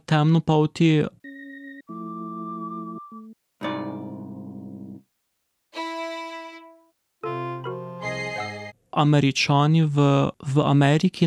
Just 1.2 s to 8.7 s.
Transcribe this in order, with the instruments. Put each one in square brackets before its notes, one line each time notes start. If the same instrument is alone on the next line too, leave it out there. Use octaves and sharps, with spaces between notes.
[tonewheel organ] C#4 A#6
[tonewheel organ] F3 A3 E4 [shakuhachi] D6
[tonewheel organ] A3
[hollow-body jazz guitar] C2 G#2 D5
[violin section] E4
[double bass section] C3 [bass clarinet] F4 [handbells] A4
[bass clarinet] F3 [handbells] F#4 A#4 B5
[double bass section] C2 [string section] G#4 D#5 C7 [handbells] C6
[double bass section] G#2 [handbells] C5 F#5 E6